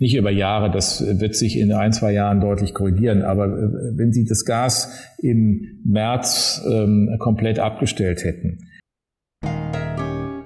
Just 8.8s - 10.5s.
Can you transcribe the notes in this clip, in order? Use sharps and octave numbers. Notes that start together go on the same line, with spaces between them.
D#1 D#3 G#3 F5
G#4 A#4 E5
C#4 G4